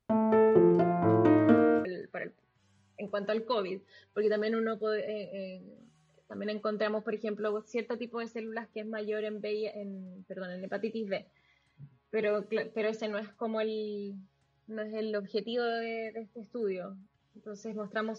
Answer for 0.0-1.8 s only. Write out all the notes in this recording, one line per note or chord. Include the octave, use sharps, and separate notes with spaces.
A3
A4
F3
F4
A2
D#4
A#3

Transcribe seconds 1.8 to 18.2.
el, para el en cuanto al COVID, porque también uno puede, eh, eh, también encontramos, por ejemplo, cierto tipo de células que es mayor en B, en, perdón, en hepatitis B, pero, pero ese no es como el, no es el objetivo de, este estudio. Entonces mostramos